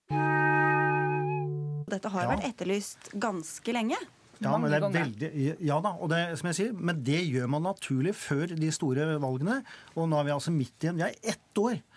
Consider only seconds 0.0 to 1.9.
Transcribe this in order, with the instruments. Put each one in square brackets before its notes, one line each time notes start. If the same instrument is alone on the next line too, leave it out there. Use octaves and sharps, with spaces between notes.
[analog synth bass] D3 [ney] D#4 [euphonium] F#4 [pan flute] G#5